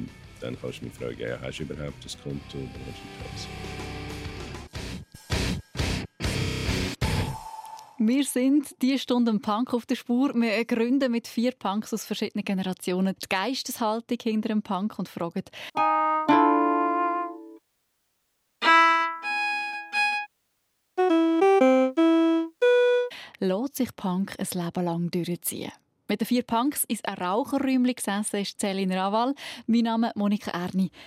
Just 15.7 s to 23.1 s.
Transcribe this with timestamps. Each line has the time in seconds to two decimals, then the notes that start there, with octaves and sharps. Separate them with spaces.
15.77 D#4 G#5
16.28 D4 E4 F4 A4
18.62 E4
19.23 G#5
19.93 G#5
20.98 F#4
21.10 E4
21.41 G4
21.61 C4
21.98 E4
22.62 B4